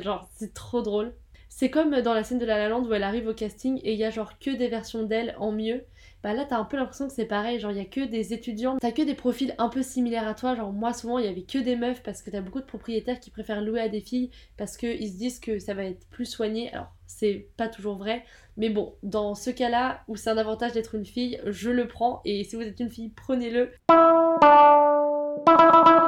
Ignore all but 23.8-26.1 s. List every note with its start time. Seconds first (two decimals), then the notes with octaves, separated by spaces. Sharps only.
23.89 E4
24.42 D4
25.47 E4
25.59 E4
25.73 E4
25.86 E4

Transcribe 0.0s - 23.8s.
Genre, c'est trop drôle. C'est comme dans la scène de La La Land où elle arrive au casting et il y a genre que des versions d'elle en mieux. Bah là, t'as un peu l'impression que c'est pareil. Genre, il y a que des étudiants. T'as que des profils un peu similaires à toi. Genre, moi, souvent, il y avait que des meufs parce que t'as beaucoup de propriétaires qui préfèrent louer à des filles parce qu'ils se disent que ça va être plus soigné. Alors, c'est pas toujours vrai. Mais bon, dans ce cas-là, où c'est un avantage d'être une fille, je le prends. Et si vous êtes une fille, prenez-le.